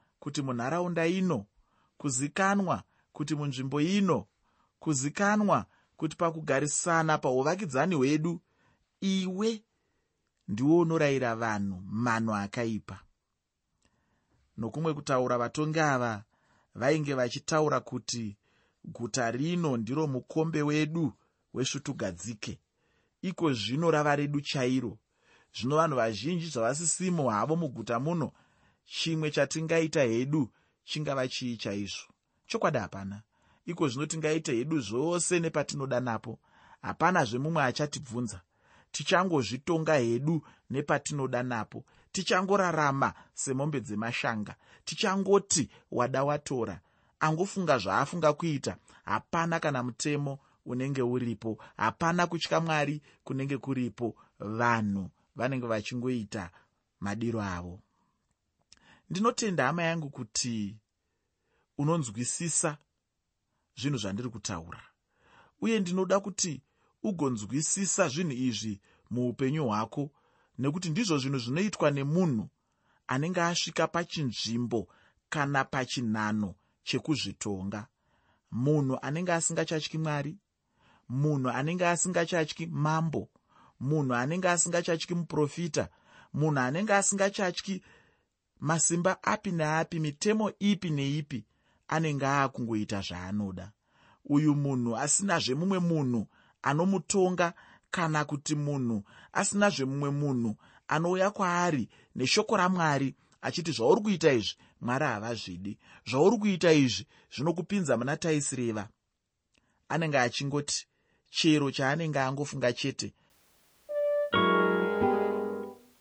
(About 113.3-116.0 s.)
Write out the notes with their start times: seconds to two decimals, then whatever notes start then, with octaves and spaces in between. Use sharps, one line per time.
113.90 D5
114.34 G2 F#3 G#3 E4 A#4 C#6
115.01 B3 G4